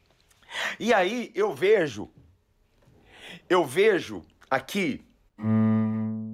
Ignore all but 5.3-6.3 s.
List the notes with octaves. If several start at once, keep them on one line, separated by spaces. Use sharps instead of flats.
A2